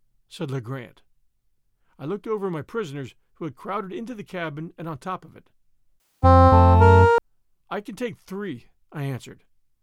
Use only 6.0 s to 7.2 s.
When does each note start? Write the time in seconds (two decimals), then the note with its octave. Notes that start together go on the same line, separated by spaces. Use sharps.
6.23 F2 C4
6.52 F2 A3
6.80 F#2 A#4